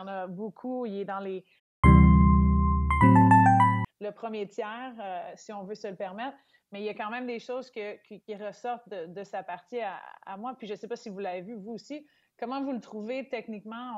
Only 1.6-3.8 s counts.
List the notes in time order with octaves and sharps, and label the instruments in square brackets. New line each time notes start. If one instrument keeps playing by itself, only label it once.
[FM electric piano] D2 C3 E3 G3 C6
C6
A2 F#3 C4 B5
A5
A5
G5
B5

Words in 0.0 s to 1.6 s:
y en a beaucoup. Il est dans les,